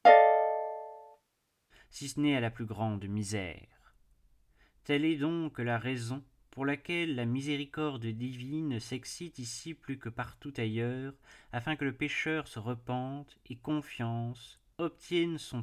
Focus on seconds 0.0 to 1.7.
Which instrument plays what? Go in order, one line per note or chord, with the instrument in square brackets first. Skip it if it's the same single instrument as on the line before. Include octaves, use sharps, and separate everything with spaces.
[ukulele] A4 D5 D#5 F5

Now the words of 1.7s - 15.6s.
si ce n'est à la plus grande misère? Telle est donc la raison pour laquelle la miséricorde divine s'excite ici plus que partout ailleurs, afin que le pécheur se repente et confiance, obtienne son